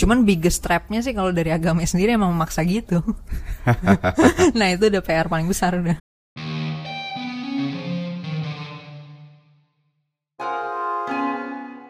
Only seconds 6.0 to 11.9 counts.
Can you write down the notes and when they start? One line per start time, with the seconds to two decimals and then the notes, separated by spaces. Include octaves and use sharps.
6.37 D#2
6.86 G5
7.17 B3
7.44 C#4
7.58 C#3
7.74 F3
8.23 D#3
8.43 D3
10.40 F4 G#4 A#4 C5 F#5 G#5
11.07 B3 C#4 G#5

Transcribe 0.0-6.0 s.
Cuman biggest trapnya sih kalau dari agama sendiri emang memaksa gitu. nah itu udah PR paling besar udah.